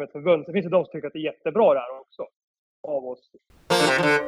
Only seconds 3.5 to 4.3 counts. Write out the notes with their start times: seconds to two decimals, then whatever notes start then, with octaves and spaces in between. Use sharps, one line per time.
3.70 F3 A#3
3.80 D3
3.87 C3
3.98 F3
4.03 D3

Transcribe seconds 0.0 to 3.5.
med ett förbund. Sen finns det de som tycker att det är jättebra det här också. Av oss